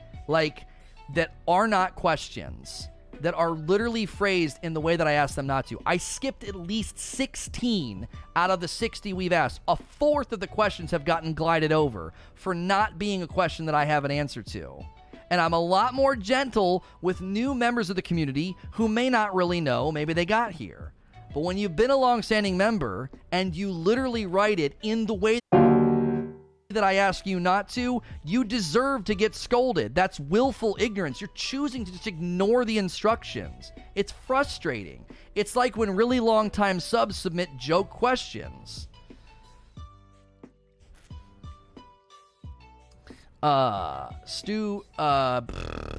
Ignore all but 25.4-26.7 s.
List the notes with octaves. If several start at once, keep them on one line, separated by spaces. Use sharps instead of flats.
D#2 D3 F#3 F4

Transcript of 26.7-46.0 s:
that I ask you not to, you deserve to get scolded. That's willful ignorance. You're choosing to just ignore the instructions. It's frustrating. It's like when really long-time subs submit joke questions. Uh, Stu, uh,